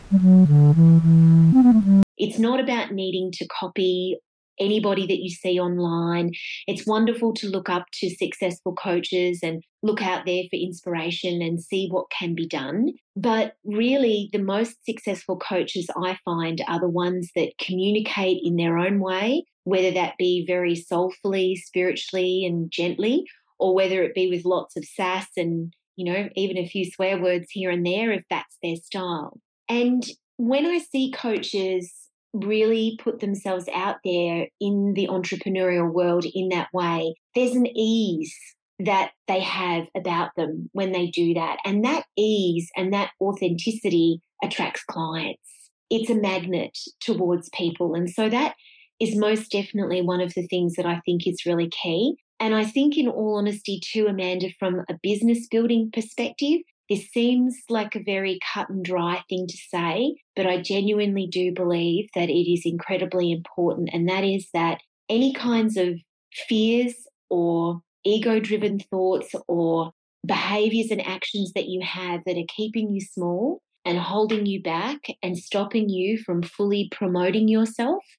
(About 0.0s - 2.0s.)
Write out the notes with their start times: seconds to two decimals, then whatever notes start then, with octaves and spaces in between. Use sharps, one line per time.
0.12 G3
0.21 F#3
0.48 D3
0.75 E3
1.02 E3
1.54 C4
1.63 B3
1.73 A3
1.84 G3